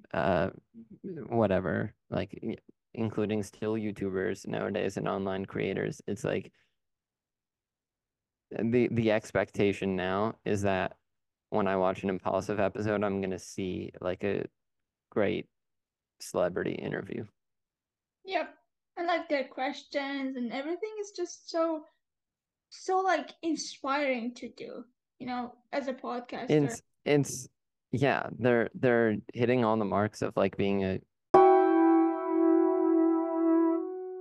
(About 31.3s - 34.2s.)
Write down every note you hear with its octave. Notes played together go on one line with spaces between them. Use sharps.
E4 F#4 G5